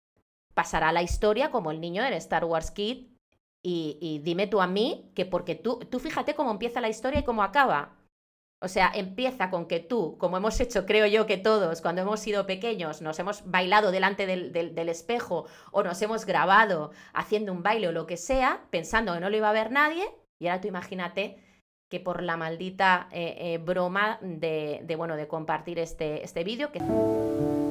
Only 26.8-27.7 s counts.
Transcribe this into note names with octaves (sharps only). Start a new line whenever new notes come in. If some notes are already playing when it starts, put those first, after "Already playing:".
Already playing: A2 D3 F#5
A3 E5
D4
D3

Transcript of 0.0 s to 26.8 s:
pasará a la historia como el niño del Star Wars Kid y, dime tú a mí que porque tú, tú fíjate cómo empieza la historia y cómo acaba. O sea, empieza con que tú, como hemos hecho, creo yo que todos, cuando hemos sido pequeños, nos hemos bailado delante del, espejo o nos hemos grabado haciendo un baile o lo que sea, pensando que no lo iba a ver nadie, y ahora tú imagínate que por la maldita eh, eh, broma de, bueno, de compartir este, este vídeo, que